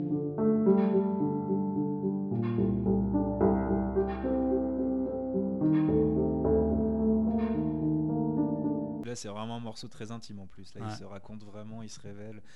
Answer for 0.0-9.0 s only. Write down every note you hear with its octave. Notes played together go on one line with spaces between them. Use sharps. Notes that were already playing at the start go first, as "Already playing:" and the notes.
Already playing: D3 F3
D3
A3
G3
G3
D3
G3
D3
G3
A#2
C2
C2
D4
C2
C2
G4
C4
G4
C4
C4
G3
D#3
D2
C3
D2
D2
A3
A#3
D#3
D#3
A#3
D4
D4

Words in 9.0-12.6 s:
là, c'est vraiment un morceau très intime en plus. Là, Ouais. il se raconte vraiment, il se révèle.